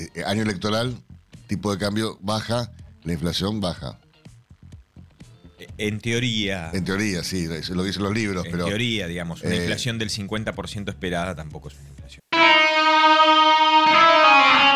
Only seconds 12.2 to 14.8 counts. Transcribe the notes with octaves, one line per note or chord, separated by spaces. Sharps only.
E4
D#4
D#4
E4
D#4
C#4
C4
D4
C#4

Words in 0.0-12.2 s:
año electoral, tipo de cambio baja, la inflación baja. En teoría. En teoría, sí, lo dicen los libros, pero. En teoría, digamos, una eh, inflación del 50% esperada tampoco es una inflación.